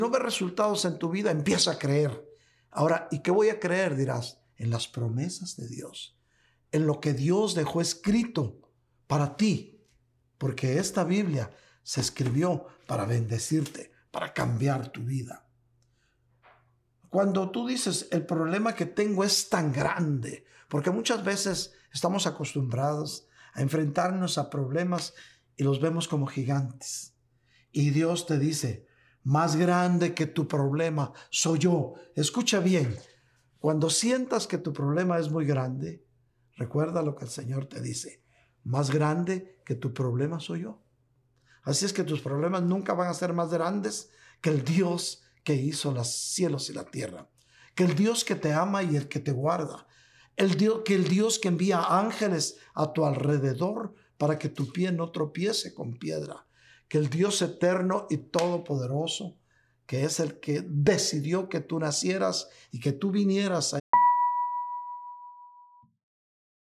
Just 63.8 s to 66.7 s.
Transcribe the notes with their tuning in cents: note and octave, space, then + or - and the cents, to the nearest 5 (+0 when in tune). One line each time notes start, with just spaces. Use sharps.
B5 -20